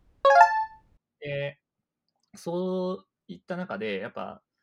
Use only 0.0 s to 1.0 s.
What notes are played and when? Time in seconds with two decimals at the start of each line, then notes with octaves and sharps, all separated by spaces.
0.25 C#5
0.30 G#5
0.35 F5
0.41 A5